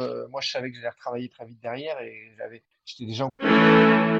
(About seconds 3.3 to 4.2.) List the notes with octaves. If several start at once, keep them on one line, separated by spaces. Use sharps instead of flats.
E3 A3 C#4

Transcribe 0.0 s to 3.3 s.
euh, moi, je savais que j'allais retravailler très vite derrière, et j'avais, j'étais déjà en